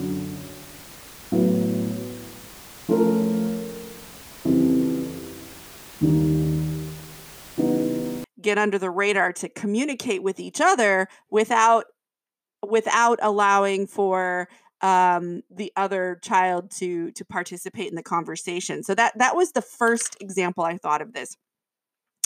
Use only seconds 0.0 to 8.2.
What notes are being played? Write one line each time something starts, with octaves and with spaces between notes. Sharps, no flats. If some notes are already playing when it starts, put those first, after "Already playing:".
Already playing: F#2 D3 F#3
A2 F#3 B3 E4
F3 A3 C#4 F4 A#4
F2 C#3 E3 G3 C4
D#2 D#3 G3 A#3
C#3 E3 G3 B3 D#4